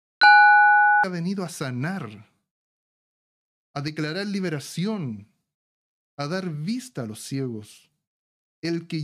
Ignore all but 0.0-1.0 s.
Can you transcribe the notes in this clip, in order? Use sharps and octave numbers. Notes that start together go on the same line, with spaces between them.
G#5 F#6